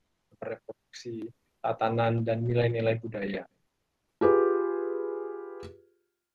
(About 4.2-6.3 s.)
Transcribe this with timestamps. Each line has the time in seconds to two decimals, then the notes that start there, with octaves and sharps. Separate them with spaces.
4.21 F4 G4 G#4 B4